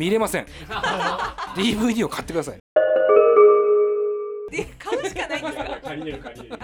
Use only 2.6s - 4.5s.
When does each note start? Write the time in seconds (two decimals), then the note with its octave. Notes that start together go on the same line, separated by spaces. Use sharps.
2.76 C5 D#5
2.96 C5
3.09 G#4
3.16 A#4
3.36 G#4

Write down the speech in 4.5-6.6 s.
で買うしかないんですか？借りれる借りれる。